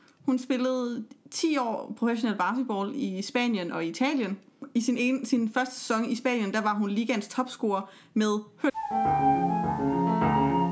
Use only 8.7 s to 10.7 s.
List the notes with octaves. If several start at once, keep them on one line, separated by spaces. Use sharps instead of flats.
A5
G#5
A3 G5
D2
C#3
F3
A3 G#5
D2 A5
C#3
F3 A#5
A3
D2
C#3
F3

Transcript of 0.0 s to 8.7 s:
Hun spillede 10 år professionel basketball i Spanien og Italien. I sin, ene, sin første sæson i Spanien, der var hun ligaens topscorer med, hør